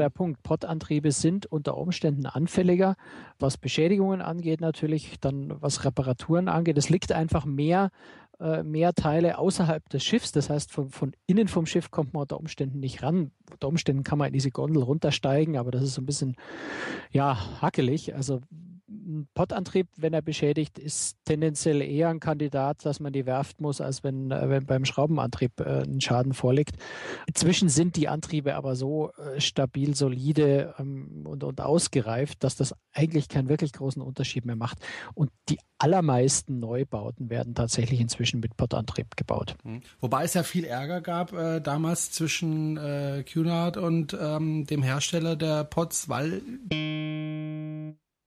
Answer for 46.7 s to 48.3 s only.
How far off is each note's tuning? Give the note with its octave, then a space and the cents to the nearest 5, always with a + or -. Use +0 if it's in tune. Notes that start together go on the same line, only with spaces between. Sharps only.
D#3 -15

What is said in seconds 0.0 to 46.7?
der Punkt. Podantriebe sind unter Umständen anfälliger, was Beschädigungen angeht natürlich, dann was Reparaturen angeht, angeht. Es liegt einfach mehr, äh, mehr Teile außerhalb des Schiffs. Das heißt, von, von innen vom Schiff kommt man unter Umständen nicht ran. Unter Umständen kann man in diese Gondel runtersteigen, aber das ist so ein bisschen, ja, hackelig. Also ein Pottantrieb, wenn er beschädigt, ist tendenziell eher ein Kandidat, dass man die werft muss, als wenn, äh, wenn beim Schraubenantrieb äh, ein Schaden vorliegt. Inzwischen sind die Antriebe aber so äh, stabil, solide ähm, und, und ausgereift, dass das eigentlich keinen wirklich großen Unterschied mehr macht. Und die allermeisten Neubauten werden tatsächlich inzwischen mit Pottantrieb gebaut. Mhm. Wobei es ja viel Ärger gab äh, damals zwischen äh, Cunard und ähm, dem Hersteller der Pots, weil